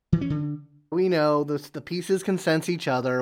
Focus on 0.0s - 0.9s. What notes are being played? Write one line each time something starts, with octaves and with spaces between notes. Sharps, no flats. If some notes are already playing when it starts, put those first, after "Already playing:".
E3
C#4
D3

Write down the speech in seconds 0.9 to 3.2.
We know the, the pieces can sense each other.